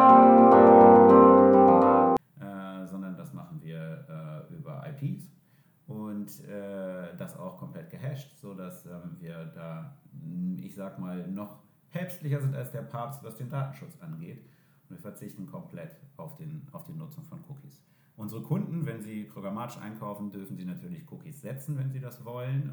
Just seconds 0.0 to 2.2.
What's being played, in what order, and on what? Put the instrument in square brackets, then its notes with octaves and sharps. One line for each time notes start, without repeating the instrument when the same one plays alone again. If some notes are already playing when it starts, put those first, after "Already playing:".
Already playing: [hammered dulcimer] A#2 C4 F4 C5 D5 F5 G5
G3
G3
A#2
G2 A#3 D4
G3
G2
G3
G3 C4
G2
G2
G3
F3
G2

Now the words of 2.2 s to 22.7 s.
äh, sondern das machen wir über IPs und äh, das auch komplett gehasht, sodass ähm, wir da, ich sag mal, noch päpstlicher sind als der Papst, was den Datenschutz angeht. Und wir verzichten komplett auf, den, auf die Nutzung von Cookies. Unsere Kunden, wenn sie programmatisch einkaufen, dürfen sie natürlich Cookies setzen, wenn sie das wollen.